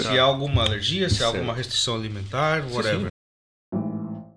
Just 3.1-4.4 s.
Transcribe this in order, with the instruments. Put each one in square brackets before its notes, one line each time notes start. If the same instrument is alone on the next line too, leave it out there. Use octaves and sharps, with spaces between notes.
[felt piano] A1 G#2 E3